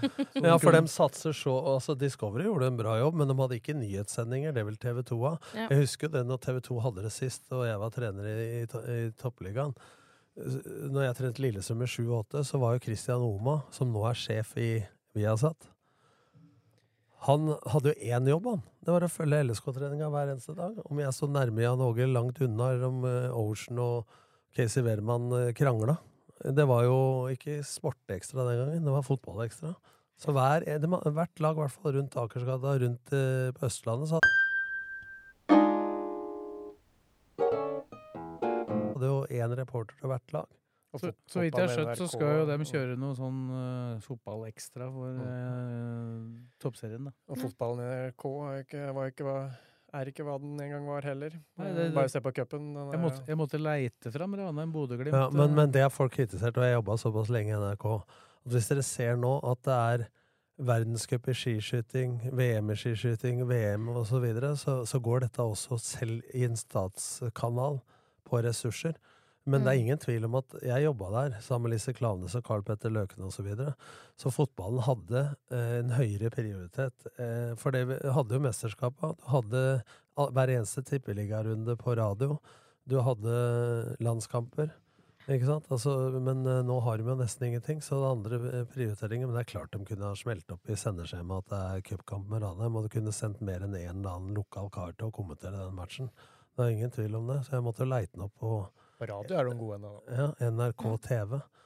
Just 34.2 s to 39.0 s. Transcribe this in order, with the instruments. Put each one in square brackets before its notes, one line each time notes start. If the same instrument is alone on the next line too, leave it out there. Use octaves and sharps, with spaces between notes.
[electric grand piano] G6
[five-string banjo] G#3 A#3 D4 D#4 F4
[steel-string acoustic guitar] G4 G#4 A#4 C#5 D#5 F#5
D3 C#4 A4 C#5 D5 E5
D#5
E2
A#3 D4 F4 F#4 G#4 A4
G#2 B2 F3 A3